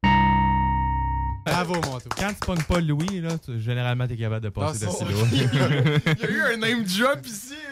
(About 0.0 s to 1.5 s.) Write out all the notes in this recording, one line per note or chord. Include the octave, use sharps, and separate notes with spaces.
C2 G2 A#5 C#7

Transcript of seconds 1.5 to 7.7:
euh, Bravo, Monto. Quand tu pognes pas Louis, là, tu- généralement, t'es capable de passer de ça, philo. Il y a eu un name drop ici.